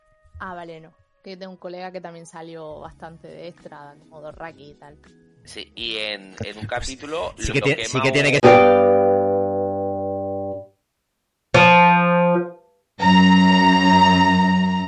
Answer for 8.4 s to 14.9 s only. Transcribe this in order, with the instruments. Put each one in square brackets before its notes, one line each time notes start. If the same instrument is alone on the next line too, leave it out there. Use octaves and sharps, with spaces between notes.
[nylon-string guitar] G2 B3 G4 A4 F5 G5
[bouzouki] F3
[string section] F#2 A#5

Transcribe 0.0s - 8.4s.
Ah, vale, no. Que tengo un colega que también salió bastante de extra, como Dorraki y tal. Sí, y en, en un capítulo Sí lo que, tiene, quema sí que tiene que